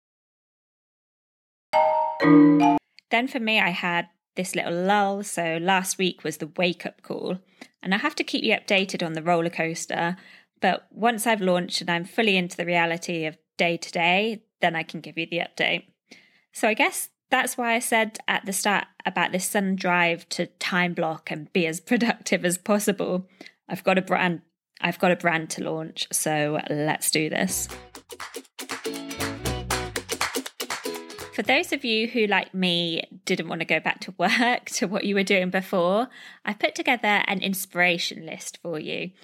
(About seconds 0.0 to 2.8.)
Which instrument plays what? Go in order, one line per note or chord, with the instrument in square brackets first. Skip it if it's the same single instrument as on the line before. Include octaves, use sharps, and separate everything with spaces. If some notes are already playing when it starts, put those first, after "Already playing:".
[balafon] D#5 G5 A5 A#5
E3 D4 E4 A#4 C#5
F5 G#5 A5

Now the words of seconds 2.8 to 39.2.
Then for me, I had this little lull. So last week was the wake up call. And I have to keep you updated on the roller coaster. But once I've launched and I'm fully into the reality of day to day, then I can give you the update. So I guess that's why I said at the start about this sudden drive to time block and be as productive as possible. I've got a brand I've got a brand to launch, so let's do this. For those of you who, like me, didn't want to go back to work to what you were doing before, I put together an inspiration list for you.